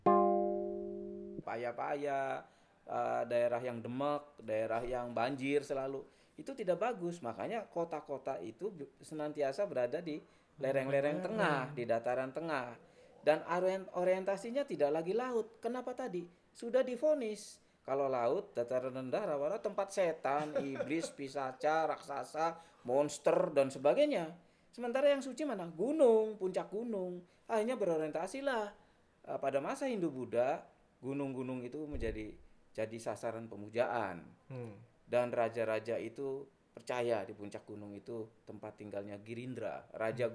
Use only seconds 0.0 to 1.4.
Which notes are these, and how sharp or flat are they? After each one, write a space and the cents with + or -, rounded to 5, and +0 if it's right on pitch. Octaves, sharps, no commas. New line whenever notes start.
G3 +30 F4 +0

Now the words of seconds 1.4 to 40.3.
Paya-paya uh, daerah yang demek daerah yang banjir selalu. Itu tidak bagus. Makanya kota-kota itu senantiasa berada di lereng-lereng tengah di dataran tengah. Dan orientasinya tidak lagi laut. Kenapa tadi? Sudah difonis. Kalau laut dataran rendah rawa tempat setan, iblis, pisaca, raksasa, monster dan sebagainya. Sementara yang suci mana? Gunung, puncak gunung. Akhirnya berorientasilah uh, pada masa Hindu Buddha, gunung-gunung itu menjadi jadi sasaran pemujaan. Hmm. Dan raja-raja itu percaya di puncak gunung itu tempat tinggalnya Girindra, Raja hmm.